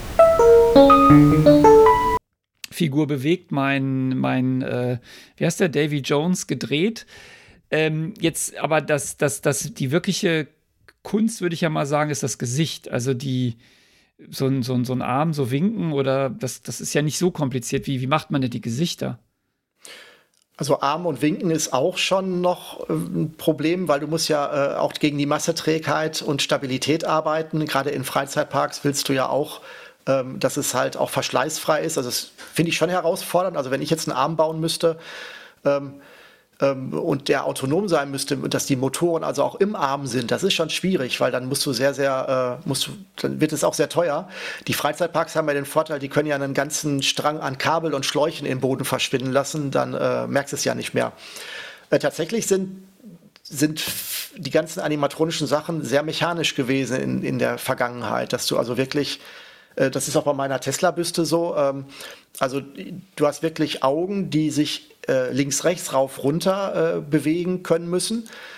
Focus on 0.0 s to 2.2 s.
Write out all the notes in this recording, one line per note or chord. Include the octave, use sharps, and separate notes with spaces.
E5
A#4
C#4
D#6
D3
D#3
D4
A4
B5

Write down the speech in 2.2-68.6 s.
Figur bewegt, mein, mein äh, wie heißt der, Davy Jones gedreht. Ähm, jetzt aber das, das, das, die wirkliche Kunst, würde ich ja mal sagen, ist das Gesicht. Also die, so ein, so ein, so ein Arm, so winken oder das, das ist ja nicht so kompliziert. Wie, wie macht man denn die Gesichter? Also Arm und Winken ist auch schon noch äh, ein Problem, weil du musst ja äh, auch gegen die Masseträgheit und Stabilität arbeiten. Gerade in Freizeitparks willst du ja auch, ähm, dass es halt auch verschleißfrei ist. Also das finde ich schon herausfordernd. Also wenn ich jetzt einen Arm bauen müsste, ähm, ähm, und der autonom sein müsste dass die Motoren also auch im Arm sind, das ist schon schwierig, weil dann musst du sehr, sehr, äh, musst du, dann wird es auch sehr teuer. Die Freizeitparks haben ja den Vorteil, die können ja einen ganzen Strang an Kabel und Schläuchen im Boden verschwinden lassen, dann äh, merkst du es ja nicht mehr. Äh, tatsächlich sind sind die ganzen animatronischen Sachen sehr mechanisch gewesen in, in der Vergangenheit, dass du also wirklich äh, das ist auch bei meiner Tesla-Büste so. Ähm, also du hast wirklich Augen, die sich äh, links, rechts, rauf, runter äh, bewegen können müssen.